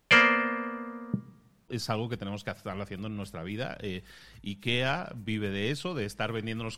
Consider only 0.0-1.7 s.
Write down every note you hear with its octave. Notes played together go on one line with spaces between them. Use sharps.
A#3 B3 C5 D5